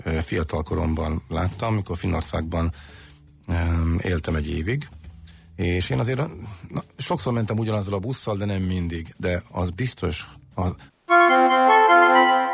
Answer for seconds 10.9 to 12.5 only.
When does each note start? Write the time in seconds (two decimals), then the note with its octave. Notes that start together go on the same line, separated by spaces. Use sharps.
11.10 F4 C#6
11.20 C#6
11.29 C4 C6
11.49 C4 C6
11.68 A4 C#6
11.88 F4 C6
12.02 C6
12.08 C4
12.15 B5
12.27 C4